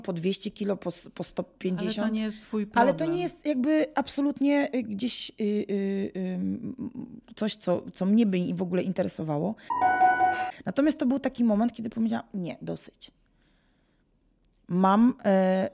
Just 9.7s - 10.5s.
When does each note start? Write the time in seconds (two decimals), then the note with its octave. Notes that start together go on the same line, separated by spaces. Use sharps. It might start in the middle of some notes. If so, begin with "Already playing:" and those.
Already playing: A#5 B5
9.81 F#5
10.01 F#5
10.20 F#5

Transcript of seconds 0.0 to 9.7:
po 200 kilo, po, po Ale 150. to nie jest twój problem. Ale to nie jest jakby absolutnie y, gdzieś y, y, ym, coś, co, co mnie by w ogóle interesowało.